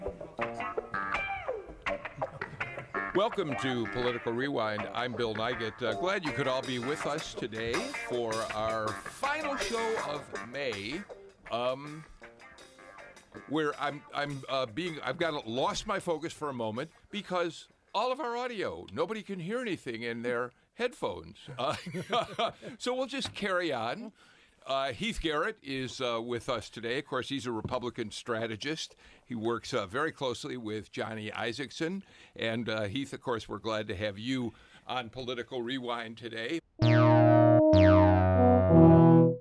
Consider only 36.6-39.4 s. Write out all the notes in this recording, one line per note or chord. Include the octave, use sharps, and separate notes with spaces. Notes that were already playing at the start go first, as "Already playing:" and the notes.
A#2 D#4
F#2
B3
B2 E3 B4